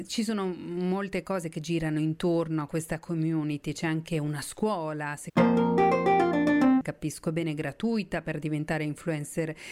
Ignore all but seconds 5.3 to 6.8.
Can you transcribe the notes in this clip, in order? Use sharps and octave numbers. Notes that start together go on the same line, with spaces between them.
F2 F3 A#3 C5
A#4
G4
C5
G4
F4
D4
D4
C4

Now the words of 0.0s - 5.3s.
Ci sono molte cose che girano intorno a questa community, c'è anche una scuola, se